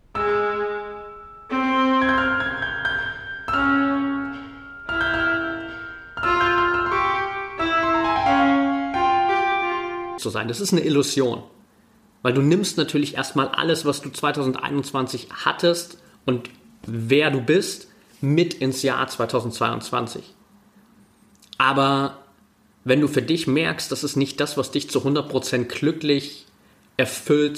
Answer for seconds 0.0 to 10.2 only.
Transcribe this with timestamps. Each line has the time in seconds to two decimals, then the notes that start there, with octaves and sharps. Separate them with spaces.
0.15 G#3 E6
1.50 C4
2.02 G#6
2.09 G6
2.18 F6
2.40 G#6
2.62 G6
2.85 G6
3.48 E6
3.52 C#4 F6
4.88 E4 F6
5.01 G6
5.14 F6
6.17 F6
6.23 F4 E6
6.41 G6
6.58 F6
6.74 E6
6.86 C6
6.91 G4 C#6
7.58 E4 E6
7.83 C6
7.94 A#5
8.04 G#5
8.16 G5
8.26 C#4 F5
8.94 F4 G5
9.28 G4
9.62 F4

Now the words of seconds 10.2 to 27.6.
zu sein. Das ist eine Illusion. Weil du nimmst natürlich erstmal alles, was du 2021 hattest und wer du bist, mit ins Jahr 2022. Aber wenn du für dich merkst, das ist nicht das, was dich zu 100% glücklich, erfüllt,